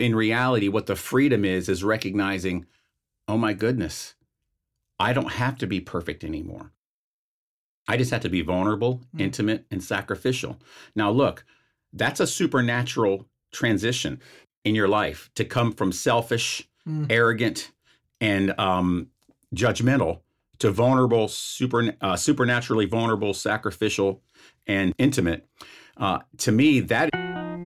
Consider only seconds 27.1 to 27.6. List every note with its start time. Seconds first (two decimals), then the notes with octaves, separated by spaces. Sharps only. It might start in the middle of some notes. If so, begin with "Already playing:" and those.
27.13 F3 F#4 F#5
27.36 D#4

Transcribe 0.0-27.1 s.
in reality, what the freedom is, is recognizing, oh my goodness, I don't have to be perfect anymore. I just have to be vulnerable, mm. intimate, and sacrificial. Now, look, that's a supernatural transition in your life to come from selfish, mm. arrogant, and um, judgmental to vulnerable, super, uh, supernaturally vulnerable, sacrificial, and intimate, uh, to me, that